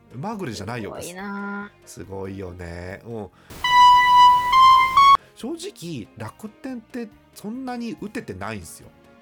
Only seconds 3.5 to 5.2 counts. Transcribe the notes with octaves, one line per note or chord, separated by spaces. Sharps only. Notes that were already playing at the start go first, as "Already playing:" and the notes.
B5
C6
C#6